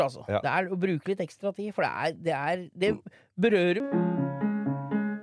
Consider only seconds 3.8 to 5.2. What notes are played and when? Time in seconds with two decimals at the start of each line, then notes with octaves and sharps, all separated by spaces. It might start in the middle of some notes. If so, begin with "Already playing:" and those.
Already playing: C#4
3.92 F3 G#3
4.17 C#3
4.41 G#3
4.66 C#3
4.91 G#3